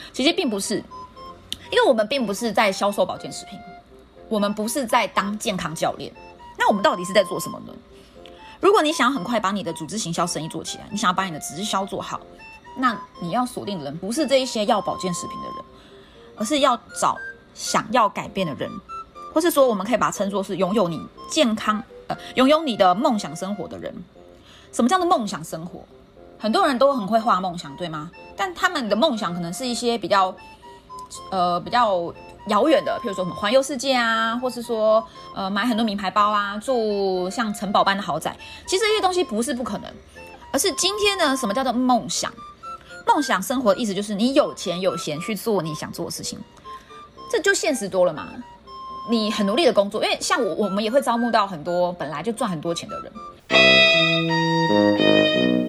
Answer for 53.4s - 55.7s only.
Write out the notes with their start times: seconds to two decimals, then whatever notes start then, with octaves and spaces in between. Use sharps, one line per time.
53.50 C2 E5 D#6
53.94 E3
54.29 A#5
54.69 G#2
54.98 G#1 D#5
55.34 B1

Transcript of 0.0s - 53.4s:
其实并不是，因为我们并不是在销售保健食品，我们不是在当健康教练。那我们到底是在做什么呢？如果你想很快把你的组织行销生意做起来，你想要把你的直销做好，那你要锁定的人不是这一些要保健食品的人，而是要找想要改变的人。或是说，我们可以把它称作是拥有你健康呃，拥有你的梦想生活的人。什么叫做梦想生活？很多人都很会画梦想，对吗？但他们的梦想可能是一些比较呃比较遥远的，譬如说什么环游世界啊，或是说呃买很多名牌包啊，住像城堡般的豪宅。其实这些东西不是不可能，而是今天呢，什么叫做梦想？梦想生活的意思就是你有钱有闲去做你想做的事情，这就现实多了嘛。你很努力的工作，因为像我，我们也会招募到很多本来就赚很多钱的人，